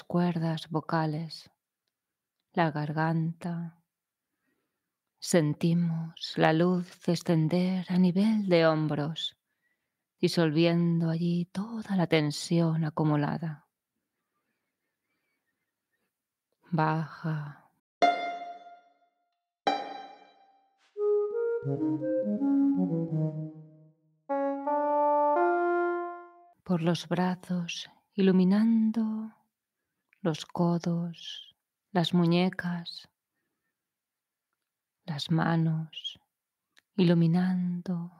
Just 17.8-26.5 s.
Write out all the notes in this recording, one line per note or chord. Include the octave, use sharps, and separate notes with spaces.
F5
G5
G#4
A#4
C#3
D#4
C5
G#3
C#4
F#3
E3
D#3
C#4
D4
F4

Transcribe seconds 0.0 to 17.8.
cuerdas vocales, la garganta. Sentimos la luz descender a nivel de hombros, disolviendo allí toda la tensión acumulada baja